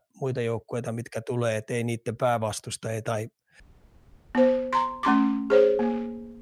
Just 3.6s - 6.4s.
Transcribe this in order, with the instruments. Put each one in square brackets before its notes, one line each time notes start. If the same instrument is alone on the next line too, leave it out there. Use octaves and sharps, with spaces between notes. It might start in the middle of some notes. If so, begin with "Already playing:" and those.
[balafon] B3 C5
A#5 C6
A3 C#4 C6 D6
G#4 C5 C#5
A#3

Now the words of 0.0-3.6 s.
muita joukkueita, mitkä tulee, että ei niiden päävastusta tai